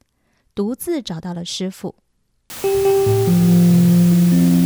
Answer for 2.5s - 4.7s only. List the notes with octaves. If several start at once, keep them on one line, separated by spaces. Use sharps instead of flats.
G4
G4
A2
F3
F3
C3
F3
E4
C4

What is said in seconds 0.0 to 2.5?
独自找到了师傅，